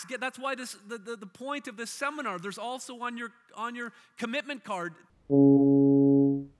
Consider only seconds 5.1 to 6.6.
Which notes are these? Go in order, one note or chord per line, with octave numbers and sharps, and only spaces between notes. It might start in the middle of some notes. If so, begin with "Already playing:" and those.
C#3
C#3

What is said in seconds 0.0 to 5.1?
Get that's why this the, the, the, point of this seminar there's also on your on your commitment card